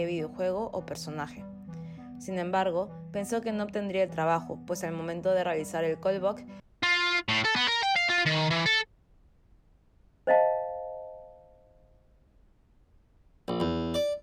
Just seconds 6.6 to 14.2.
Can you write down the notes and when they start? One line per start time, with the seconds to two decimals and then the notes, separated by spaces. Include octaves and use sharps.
6.83 F4
7.28 A2
7.45 A4
7.56 B3
7.68 A#4
7.83 G5
7.96 F5
8.10 F4
8.26 D#3
8.50 E3
8.66 A4
10.27 C5 D#5 F5 A5
13.48 A#1
13.60 E2
13.94 D5